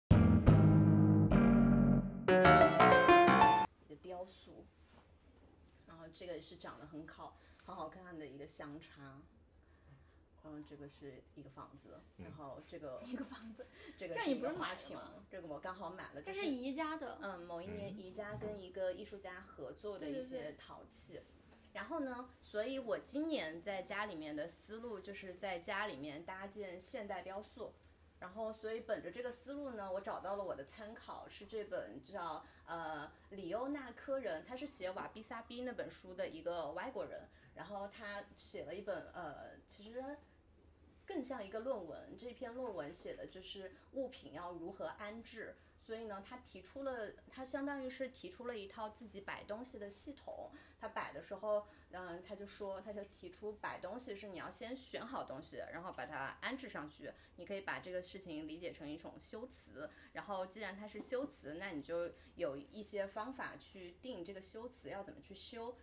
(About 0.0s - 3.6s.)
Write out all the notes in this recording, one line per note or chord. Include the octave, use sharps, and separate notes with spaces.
E2 G#2 A#3
G#2 D#3 E3 G3
F#1 G3 A#3
F#3
D#2
E5
B1
C5
F4
C2
A5